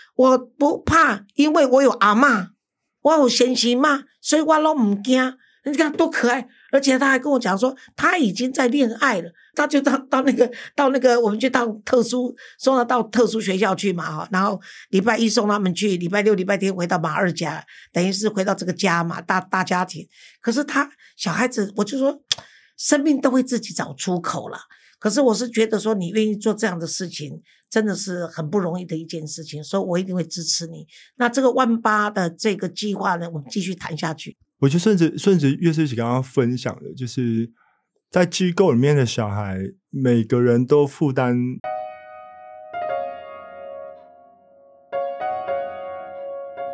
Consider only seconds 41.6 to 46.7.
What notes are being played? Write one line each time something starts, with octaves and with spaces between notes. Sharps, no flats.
D#5 F#5
F5
D#5
C#5 F5
C#5 F5
D#5 F#5
C#5 F5
C#5 F5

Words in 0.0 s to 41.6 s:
我不怕，因为我有阿妈，我有先生嘛，所以我拢唔惊。你看多可爱！”而且他还跟我讲说，他已经在恋爱了。他就到到那个到那个，我们就到特殊送他到特殊学校去嘛哈。然后礼拜一送他们去，礼拜六、礼拜天回到马二家，等于是回到这个家嘛，大大家庭。可是他小孩子，我就说，生命都会自己找出口了。可是我是觉得说，你愿意做这样的事情，真的是很不容易的一件事情，所以我一定会支持你。那这个万八的这个计划呢，我们继续谈下去。我就顺着顺着岳师姐刚刚分享的，就是在机构里面的小孩，每个人都负担